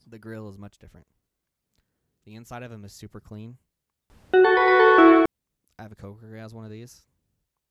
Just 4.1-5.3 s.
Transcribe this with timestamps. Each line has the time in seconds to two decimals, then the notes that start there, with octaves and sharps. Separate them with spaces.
4.34 F#4
4.44 F#4 A4
4.57 B4
4.68 B4
4.80 A4
4.98 E4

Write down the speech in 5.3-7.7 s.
I have a coworker who has one of these,